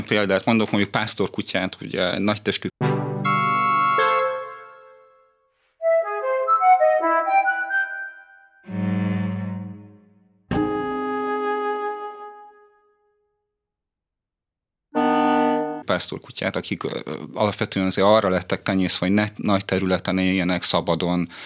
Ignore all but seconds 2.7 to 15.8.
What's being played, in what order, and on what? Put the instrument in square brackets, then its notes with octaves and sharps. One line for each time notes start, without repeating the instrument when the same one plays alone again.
[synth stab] B2 D3 G3
[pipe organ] F5 C#6 E6
[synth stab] A4 C5 G#6
[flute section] E5
G#4
C5
E6
F#5
D#5
E4
G5
F#6
G6
[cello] G#2 F#3
[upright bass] C4 D#4 [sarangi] G#4
[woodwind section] D#3 B3 D4